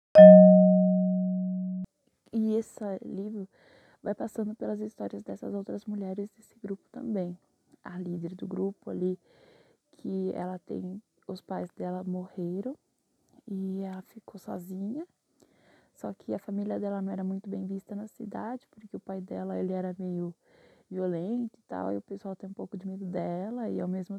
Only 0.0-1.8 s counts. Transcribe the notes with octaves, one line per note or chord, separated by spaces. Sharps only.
F#3 D#5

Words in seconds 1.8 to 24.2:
e esse livro vai passando pelas histórias dessas outras mulheres desse grupo também. A líder do grupo ali, que ela tem, os pais dela morreram e ela ficou sozinha. Só que a família dela não era muito bem vista na cidade, porque o pai dela ele era meio violento e tal, e o pessoal tem um pouco de medo dela, e ao mesmo